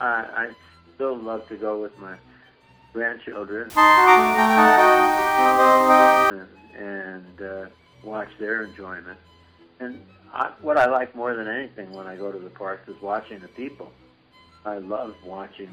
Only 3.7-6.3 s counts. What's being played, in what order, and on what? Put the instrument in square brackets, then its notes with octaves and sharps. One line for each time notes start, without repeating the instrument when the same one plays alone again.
[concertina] D#4 A5 C6
F#4
A#5 D6
A3
A3 G5 A#5
G5
D#4 F#5 A5
F#4 D#5 G5
D#4
G4
C4
C4 C5 D#5
D#4
D#5 G5
G4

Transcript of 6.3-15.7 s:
and and uh, watch their enjoyment. And I, what I like more than anything when I go to the parks is watching the people. I love watching